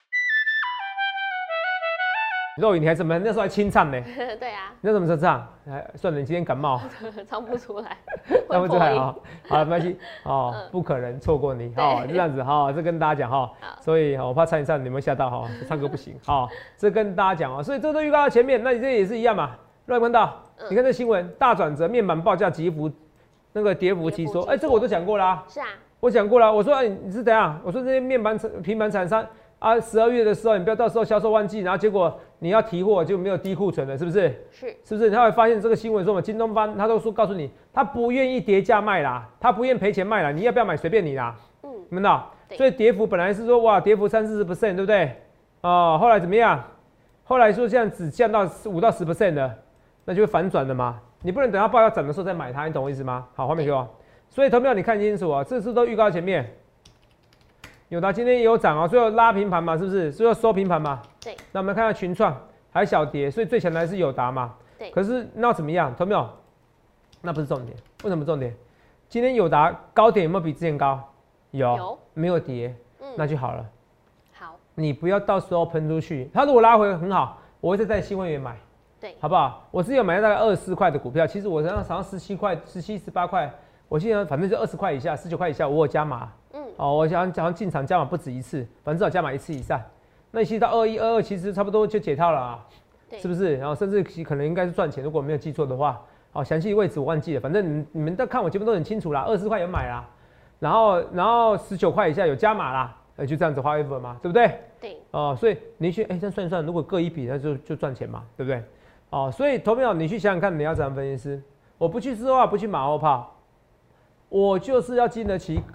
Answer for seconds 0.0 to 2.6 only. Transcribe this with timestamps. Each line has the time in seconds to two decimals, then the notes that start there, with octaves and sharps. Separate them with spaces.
0.13 B6
0.29 A6
0.46 A6
0.63 B5
0.80 G5
0.96 G5
1.14 G5
1.31 F#5
1.48 E5
1.64 F#5
1.81 E5
1.98 F#5
2.14 A5
2.31 F#5